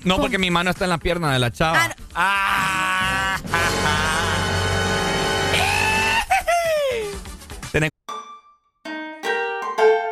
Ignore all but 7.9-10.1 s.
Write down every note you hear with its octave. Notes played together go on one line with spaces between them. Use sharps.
D6
D#4
G4 A#4 G5
C6
A4 F5 G5